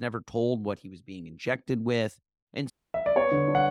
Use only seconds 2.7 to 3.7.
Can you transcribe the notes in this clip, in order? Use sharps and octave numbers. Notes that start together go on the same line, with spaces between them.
E5
D5
B3 C#5
D3
D4
F#5